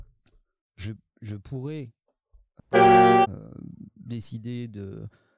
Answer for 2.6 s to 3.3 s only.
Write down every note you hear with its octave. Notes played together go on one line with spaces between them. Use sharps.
A#2 F#3 A#3 G4